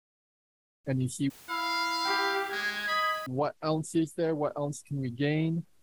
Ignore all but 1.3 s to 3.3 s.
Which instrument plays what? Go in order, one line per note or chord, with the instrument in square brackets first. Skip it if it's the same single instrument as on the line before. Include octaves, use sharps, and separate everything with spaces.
[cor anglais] E4 [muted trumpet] F5
[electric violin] G4
[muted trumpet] G#3 [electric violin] G#6
[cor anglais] D#5 [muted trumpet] B5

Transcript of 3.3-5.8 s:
what else is there, what else can we gain,